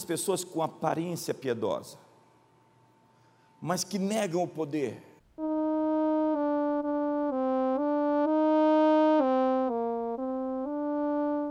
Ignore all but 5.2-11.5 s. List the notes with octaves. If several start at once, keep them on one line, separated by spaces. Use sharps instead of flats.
D#4
D4
D4
C4
D4
D#4
C4
A#3
C4
D4